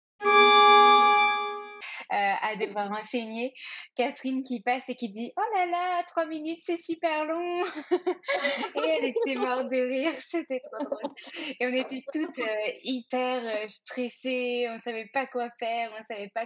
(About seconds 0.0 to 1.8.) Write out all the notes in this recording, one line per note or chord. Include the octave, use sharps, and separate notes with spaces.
G#4 D6